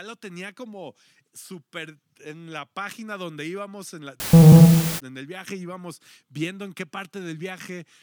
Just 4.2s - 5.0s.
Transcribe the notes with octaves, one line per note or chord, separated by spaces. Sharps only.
E3
D#3
E3